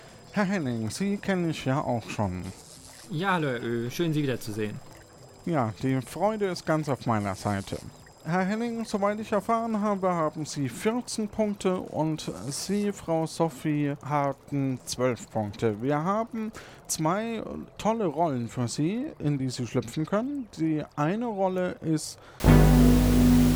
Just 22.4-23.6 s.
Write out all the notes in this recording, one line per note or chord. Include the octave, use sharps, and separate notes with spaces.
G#1 G2 D#3 B3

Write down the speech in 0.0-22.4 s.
Herr Henning, Sie kenne ich ja auch schon. Ja, hallo, Herr Ö, schön Sie wiederzusehen. Ja, die Freude ist ganz auf meiner Seite. Herr Henning, soweit ich erfahren habe, haben Sie 14 Punkte und Sie, Frau Sophie, hatten 12 Punkte. Wir haben zwei tolle Rollen für Sie, in die Sie schlüpfen können. Die eine Rolle ist